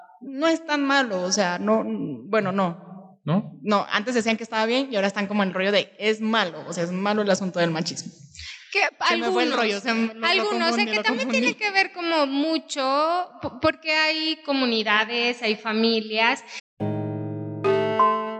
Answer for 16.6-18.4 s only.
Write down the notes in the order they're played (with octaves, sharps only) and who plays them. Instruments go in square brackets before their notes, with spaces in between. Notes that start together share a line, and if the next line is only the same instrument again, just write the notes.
[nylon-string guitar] A2 D#3 G#3
[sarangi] A3 [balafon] G4
[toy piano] C6